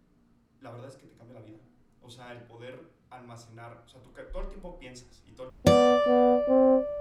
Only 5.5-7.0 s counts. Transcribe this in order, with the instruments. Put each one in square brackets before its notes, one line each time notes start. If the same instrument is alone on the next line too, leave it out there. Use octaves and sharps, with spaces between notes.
[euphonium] B3 [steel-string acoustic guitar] D5
[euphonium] B3
C4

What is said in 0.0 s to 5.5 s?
La verdad es que te cambia la vida. O sea, el poder almacenar, o sea, tú todo el tiempo piensas y todo el